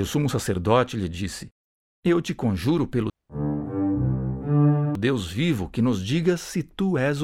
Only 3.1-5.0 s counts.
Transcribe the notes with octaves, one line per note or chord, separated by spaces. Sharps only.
D2
G2
C2
D3